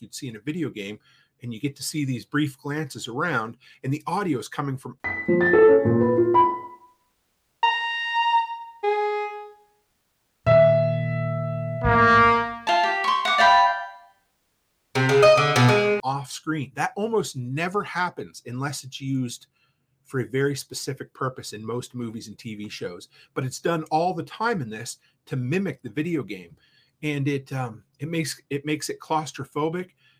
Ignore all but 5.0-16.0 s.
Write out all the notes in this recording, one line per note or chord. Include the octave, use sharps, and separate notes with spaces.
B6
F3
A6
A4
C#4
A#2
B4
F4
B5
A#5
G#4
A#2 D#3 E5
A1 G#2 A#3
F4 A5
G4
C6 C#6
F#5 D6
D5 F5 G5 B5
C3
C#3
D#5
D3
B2
G#3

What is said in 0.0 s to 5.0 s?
you'd see in a video game, and you get to see these brief glances around and the audio is coming from